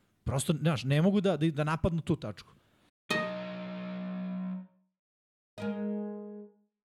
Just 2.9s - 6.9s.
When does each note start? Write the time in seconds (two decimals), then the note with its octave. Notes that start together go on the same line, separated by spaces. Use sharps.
3.10 F#3 D#4 D#5 A5
5.58 G#3 A#4 D#5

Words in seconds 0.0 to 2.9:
Prosto, znaš, ne mogu da, da, da napadnu tu tačku.